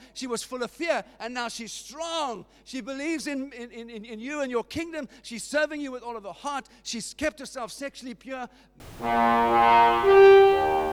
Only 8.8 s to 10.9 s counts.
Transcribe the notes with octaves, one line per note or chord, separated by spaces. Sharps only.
A#2
A#2
G4
D#2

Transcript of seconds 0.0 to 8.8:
She was full of fear, and now she's strong. She believes in, in, in, in you and your kingdom. She's serving you with all of her heart. She's kept herself sexually pure.